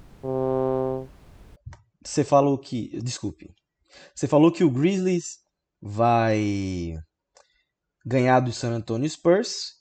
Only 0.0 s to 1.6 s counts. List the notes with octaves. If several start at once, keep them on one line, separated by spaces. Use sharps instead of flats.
C3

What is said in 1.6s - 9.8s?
você falou que. Desculpe. Você falou que o Grizzlies vai ganhar do San Antonio Spurs.